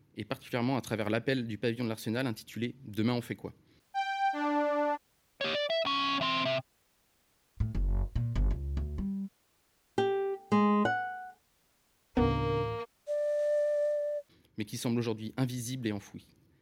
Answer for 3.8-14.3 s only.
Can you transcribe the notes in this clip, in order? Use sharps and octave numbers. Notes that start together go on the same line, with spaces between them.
G5
D4
G4 C#5
D5
E5
B1 C#4
E3 C4
C3
A2
F#1
A#2
G1
C#2
D2
G3
G4
G#3
F#5
A1 D2 C#3 A#3 B3 D4 A#4
D5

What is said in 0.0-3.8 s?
et particulièrement à travers l'appel du pavillon de l'Arsenal intitulé Demain on fait quoi?